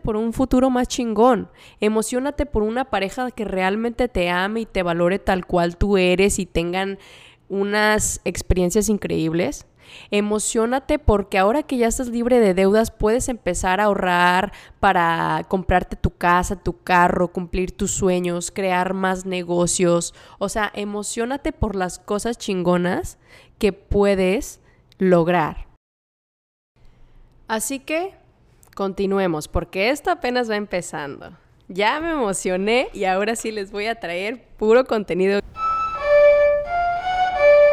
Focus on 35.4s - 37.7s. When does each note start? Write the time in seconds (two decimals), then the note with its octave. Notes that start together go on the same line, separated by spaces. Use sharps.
35.56 E6
35.98 D5
36.66 F5
36.99 F#5
37.36 D5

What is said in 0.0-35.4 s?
por un futuro más chingón, emocionate por una pareja que realmente te ame y te valore tal cual tú eres y tengan unas experiencias increíbles. Emocionate porque ahora que ya estás libre de deudas puedes empezar a ahorrar para comprarte tu casa, tu carro, cumplir tus sueños, crear más negocios. O sea, emocionate por las cosas chingonas que puedes lograr. Así que continuemos porque esto apenas va empezando. Ya me emocioné y ahora sí les voy a traer puro contenido